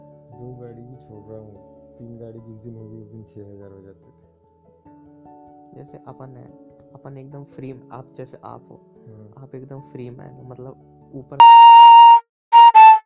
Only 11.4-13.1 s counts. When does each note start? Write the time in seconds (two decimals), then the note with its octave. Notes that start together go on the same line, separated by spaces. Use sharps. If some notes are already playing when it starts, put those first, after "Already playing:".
Already playing: A#5
12.53 A#5
12.75 A5